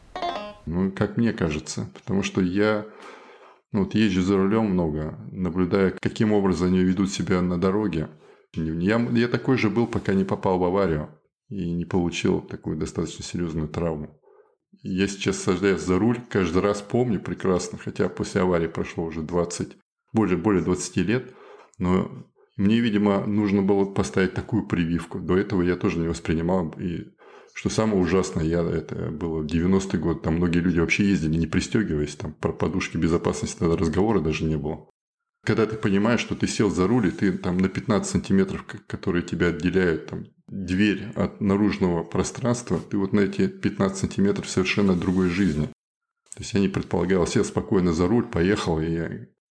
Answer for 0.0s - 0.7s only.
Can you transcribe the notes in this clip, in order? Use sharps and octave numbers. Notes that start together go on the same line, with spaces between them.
F#4
F4
C4
G#3